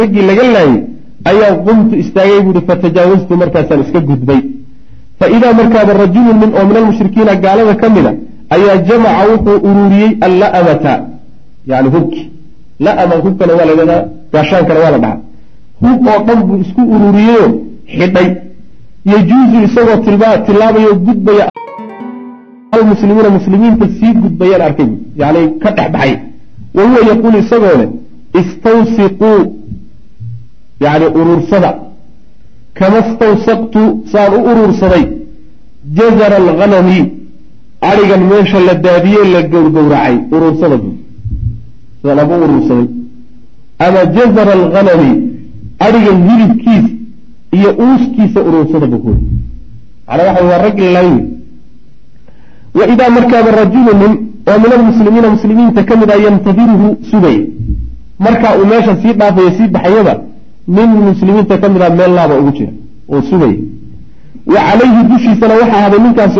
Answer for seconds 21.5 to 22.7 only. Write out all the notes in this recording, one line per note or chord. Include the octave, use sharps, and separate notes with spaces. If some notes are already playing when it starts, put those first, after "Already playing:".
A#4
C#5
A3
G4
B3